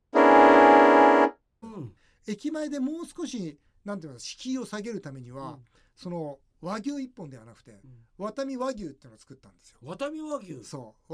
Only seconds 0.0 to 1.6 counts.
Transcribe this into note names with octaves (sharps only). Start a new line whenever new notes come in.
B3 C#4 D4 E4 G#4 A#4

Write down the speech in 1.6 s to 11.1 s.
うん。駅前でもう少しなんていうの敷居を下げるためには、その和牛一本ではなくて、ワタミ和牛っていうのを作ったんですよ。ワタミ和牛？そう。